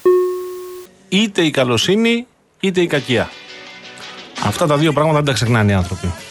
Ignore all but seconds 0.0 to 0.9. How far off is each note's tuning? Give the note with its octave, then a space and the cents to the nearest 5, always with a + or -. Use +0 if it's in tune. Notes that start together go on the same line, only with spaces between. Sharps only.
F#4 -30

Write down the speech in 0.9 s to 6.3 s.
είτε η καλοσύνη είτε η κακία. Αυτά τα δύο πράγματα δεν τα ξεχνάνε οι άνθρωποι.